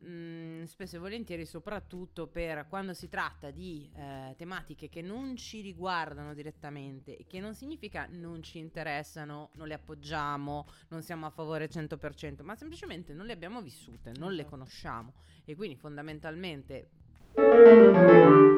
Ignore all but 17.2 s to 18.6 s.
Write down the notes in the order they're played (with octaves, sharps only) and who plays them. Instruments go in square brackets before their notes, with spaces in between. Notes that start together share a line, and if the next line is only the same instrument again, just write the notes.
[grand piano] C#4 [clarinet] A4
[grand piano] A#3 [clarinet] A#4
[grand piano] A3
G3
[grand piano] F3 [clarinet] C#5
[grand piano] E3 [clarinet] A4
[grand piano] D3 [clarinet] G4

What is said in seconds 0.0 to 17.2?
Mm, spesso e volentieri, soprattutto per quando si tratta di eh, tematiche che non ci riguardano direttamente, che non significa non ci interessano, non le appoggiamo, non siamo a favore 100%, ma semplicemente non le abbiamo vissute, non le esatto. conosciamo e quindi fondamentalmente